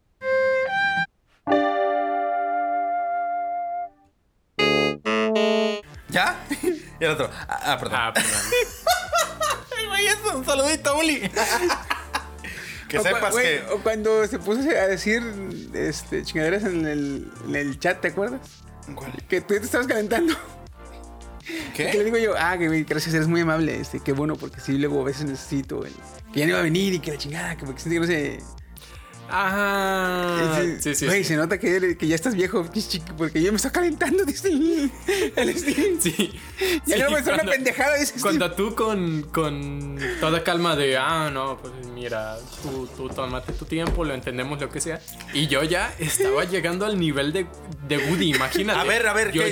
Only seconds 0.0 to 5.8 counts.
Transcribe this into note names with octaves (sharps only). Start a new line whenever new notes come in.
C5
G5
D4 G4 D5 F5
D2 G#4
A2 A3
G#3